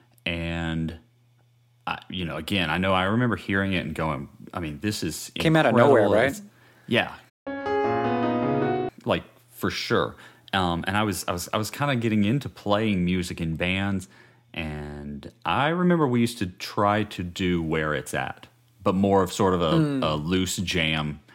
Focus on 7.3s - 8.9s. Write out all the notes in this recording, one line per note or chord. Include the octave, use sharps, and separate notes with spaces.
C#4
G#4
A#2
B3
D#4
C#3
F#4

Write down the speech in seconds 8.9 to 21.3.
like for sure um, and i was i was i was kind of getting into playing music in bands and i remember we used to try to do where it's at but more of sort of a, Hmm. a loose jam